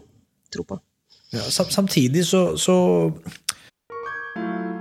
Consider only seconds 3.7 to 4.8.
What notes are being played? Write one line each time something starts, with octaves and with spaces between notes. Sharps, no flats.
A#4 C#6
C#6 D6 G6 G#6
F#3 A3 E4 F4 F5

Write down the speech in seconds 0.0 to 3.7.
tro på. ja, samtidig så, så